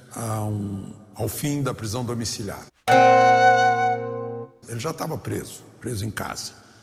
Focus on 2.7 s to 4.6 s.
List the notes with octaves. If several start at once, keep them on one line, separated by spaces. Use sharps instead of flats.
A#2 C4 F#5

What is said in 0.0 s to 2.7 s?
um, ao fim da prisão domiciliar.